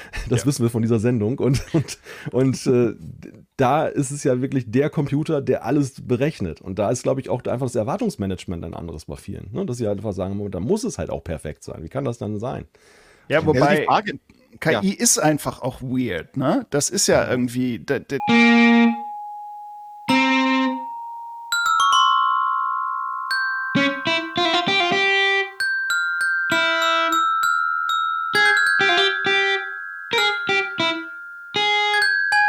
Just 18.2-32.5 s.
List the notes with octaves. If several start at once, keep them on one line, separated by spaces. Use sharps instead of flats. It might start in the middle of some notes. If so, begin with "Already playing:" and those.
Already playing: G#5
A#3
C4 A#5
F6
E6
C#6
C6
G6
C#4
E4
F4
E4
F4
G4
F4
G4
G6
F6
G6
E4 F6
E6
E6
F6
E6
G#4 G#6
G6
F6
G6
G4
F4
G4
G4
A#4
G#4 F6
G4
E4
G#4
G#6
G6
G#5 G#6